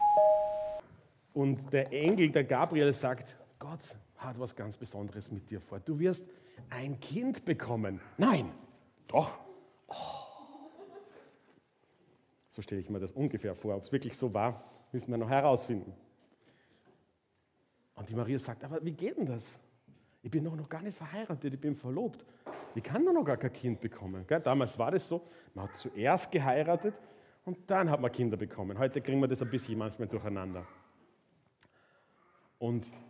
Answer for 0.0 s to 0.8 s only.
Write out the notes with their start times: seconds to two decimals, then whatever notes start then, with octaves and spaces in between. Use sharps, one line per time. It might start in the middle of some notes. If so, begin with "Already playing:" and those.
Already playing: G#5
0.17 D#5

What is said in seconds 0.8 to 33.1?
und der Engel, der Gabriel, sagt, Gott hat was ganz Besonderes mit dir vor. Du wirst ein Kind bekommen. Nein, doch. Oh. So stelle ich mir das ungefähr vor. Ob es wirklich so war, müssen wir noch herausfinden. Und die Maria sagt, aber wie geht denn das? Ich bin doch noch gar nicht verheiratet, ich bin verlobt. Ich kann doch noch gar kein Kind bekommen. Gell? Damals war das so, man hat zuerst geheiratet und dann hat man Kinder bekommen. Heute kriegen wir das ein bisschen manchmal durcheinander. Und